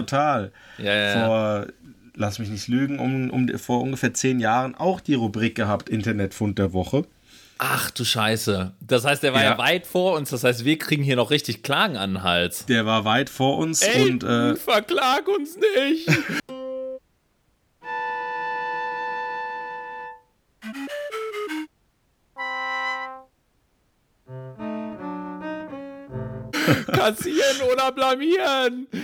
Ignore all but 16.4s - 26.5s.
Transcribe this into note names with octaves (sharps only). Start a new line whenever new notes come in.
C4
B4 A5
A3
C#4
D5
A4
G#4
D#4
C4 B5
C3
A3 D#4
F#3 D4
D#4
C#4
A1 C3